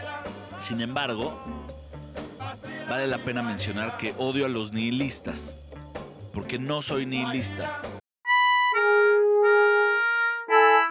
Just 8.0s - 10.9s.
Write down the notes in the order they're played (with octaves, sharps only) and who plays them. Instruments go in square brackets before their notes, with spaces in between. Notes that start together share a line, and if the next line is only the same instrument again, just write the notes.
[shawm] B5
[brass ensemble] G#4 [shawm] A#4
[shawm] A#4
[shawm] E4 [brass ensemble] A4 G#5